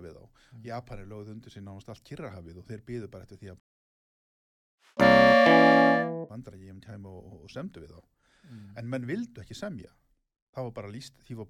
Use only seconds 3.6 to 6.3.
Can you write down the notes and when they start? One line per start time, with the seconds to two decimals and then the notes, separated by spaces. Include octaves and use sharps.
5.00 C2 A#3 C#5 D5
5.46 E3 C#4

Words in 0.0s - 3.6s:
við þá. Mm. Japanir lögðu undir sér nánast allt kyrrahafið og þeir byðu bara eftir því að